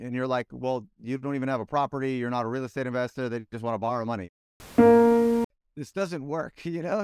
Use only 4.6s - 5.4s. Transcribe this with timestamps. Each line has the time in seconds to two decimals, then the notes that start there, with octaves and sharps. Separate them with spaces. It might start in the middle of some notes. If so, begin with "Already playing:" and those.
4.78 A#3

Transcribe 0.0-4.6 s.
And you're like, Well, you don't even have a property. You're not a real estate investor. They just want to borrow money.